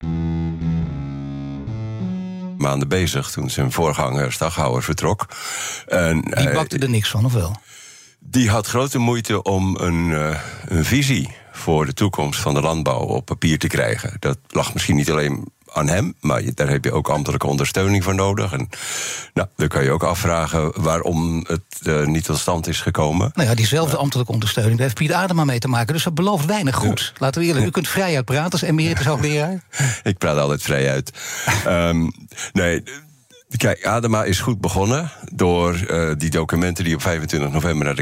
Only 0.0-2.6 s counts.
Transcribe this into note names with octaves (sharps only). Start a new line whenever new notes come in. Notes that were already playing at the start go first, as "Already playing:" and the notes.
E2
E2
C#2
A2
F#3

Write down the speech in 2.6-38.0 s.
maanden bezig toen zijn voorganger Staghouwer vertrok. En die bakte er niks van, of wel? Die had grote moeite om een, uh, een visie voor de toekomst van de landbouw op papier te krijgen. Dat lag misschien niet alleen aan hem, maar daar heb je ook ambtelijke ondersteuning voor nodig. En nou, dan kan je ook afvragen waarom het uh, niet tot stand is gekomen. Nou ja, diezelfde ambtelijke ondersteuning, daar heeft Piet Adema mee te maken. Dus dat belooft weinig goed. Ja. Laten we eerlijk, u kunt vrij uit praten als emeritus hoogleraar. Ik praat altijd vrij uit. um, nee. Kijk, Adema is goed begonnen door uh, die documenten die op 25 november naar de